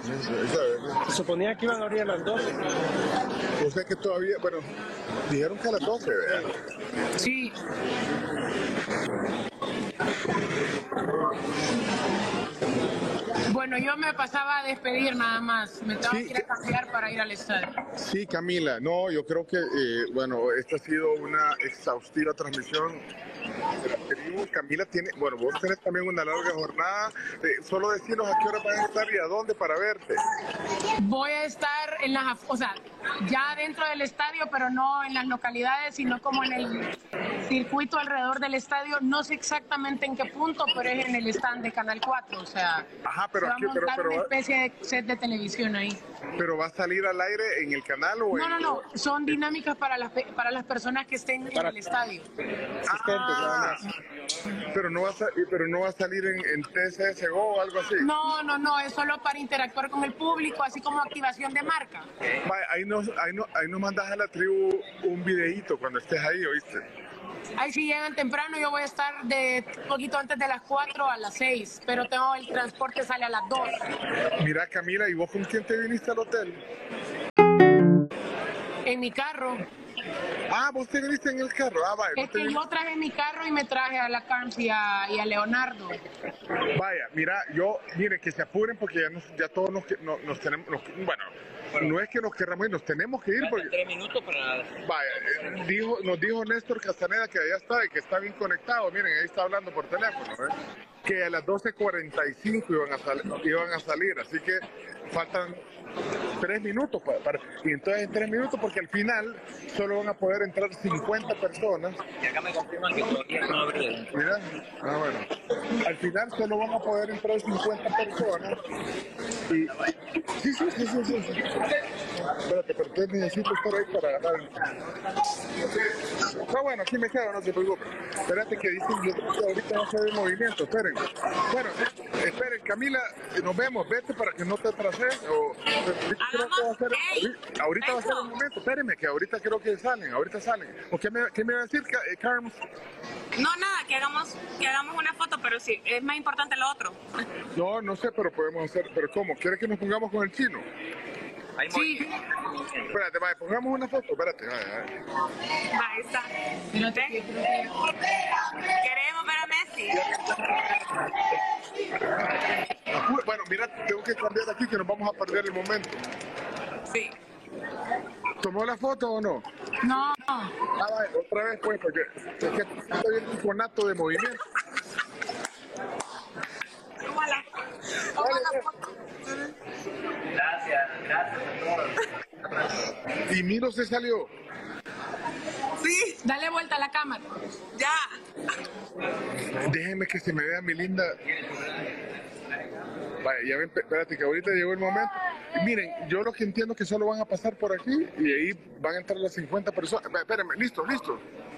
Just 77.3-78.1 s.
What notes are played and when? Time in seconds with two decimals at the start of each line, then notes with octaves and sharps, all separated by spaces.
77.39 F2 G#4
77.59 D3 F#4
77.79 F3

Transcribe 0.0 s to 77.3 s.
Se suponía que iban a abrir a las 12. O sea que todavía, bueno, dijeron que a las 12, ¿verdad? Sí. Bueno, yo me pasaba a despedir nada más. Me tengo que ir a cambiar para ir al estadio. Sí, Camila, no, yo creo que, eh, bueno, esta ha sido una exhaustiva transmisión Camila tiene, bueno, vos tenés también una larga jornada. Eh, solo decirnos a qué hora vas a estar y a dónde para verte. Voy a estar en las, af- o sea, ya dentro del estadio, pero no en las localidades, sino como en el circuito alrededor del estadio. No sé exactamente en qué punto, pero es en el stand de Canal 4, o sea, Ajá, pero se va a aquí- pero- montar pero- una especie de set de televisión ahí. ¿Pero va a salir al aire en el canal o No, en...? no, no, son dinámicas para las, pe- para las personas que estén en el estadio. Ah, pero no va a, pero no va a salir en, en TCSGO o algo así. No, no, no, es solo para interactuar con el público, así como activación de marca. Vaya, ahí nos, ahí, no- ahí nos mandas a la tribu un videíto cuando estés ahí, ¿oíste? Ahí si llegan temprano, yo voy a estar de poquito antes de las 4 a las 6, pero tengo el transporte sale a las 2. Mira, Camila, ¿y vos con quién te viniste al hotel?